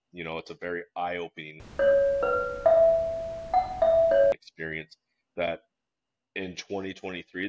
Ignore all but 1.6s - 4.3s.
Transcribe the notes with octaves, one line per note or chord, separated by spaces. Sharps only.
C#5
B4
E5
F#5
E5
C#5